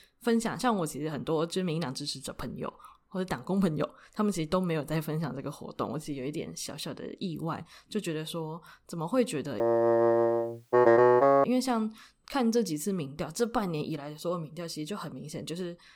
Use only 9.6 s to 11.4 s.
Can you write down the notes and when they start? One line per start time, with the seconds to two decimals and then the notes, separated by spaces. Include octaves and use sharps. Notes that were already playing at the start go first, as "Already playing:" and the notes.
Already playing: A#2
10.73 B2
10.85 A#2
10.97 B2
11.21 C#3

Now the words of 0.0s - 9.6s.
分享，像我其实很多就是民党支持者朋友或者党工朋友，他们其实都没有在分享这个活动。我其实有一点小小的意外，就觉得说怎么会觉得？